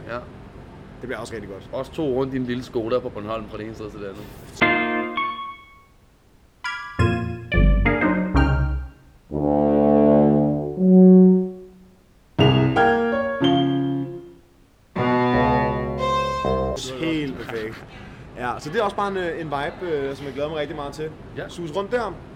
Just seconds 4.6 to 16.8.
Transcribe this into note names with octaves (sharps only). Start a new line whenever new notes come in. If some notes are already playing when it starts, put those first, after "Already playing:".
A#3 D#4 F4 C5
C#6
B5 D6 F6 G#6
F2 A#2 F4 G#6 D#7 E7
G1 F2 D5
A#3 D4 G#4 A#4 F5
F#3 D4 D#4 C5
C2 C#3 C#4 D#4 G5 F6
D2
F#3
C2 C3 G#4 F7
A#3 G5 F6 G#6
C#5
C#3 F3 F5 G7
B2
C#2
C5
C2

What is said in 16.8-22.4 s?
Helt perfekt. Ja, så det er også bare en, øh, en vibe, øh, som jeg glæder mig rigtig meget til. Ja. Sus rundt der,